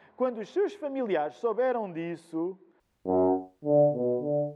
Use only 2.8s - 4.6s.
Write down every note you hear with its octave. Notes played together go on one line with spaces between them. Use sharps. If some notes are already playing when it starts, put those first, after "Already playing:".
F#2
D3
B2
D3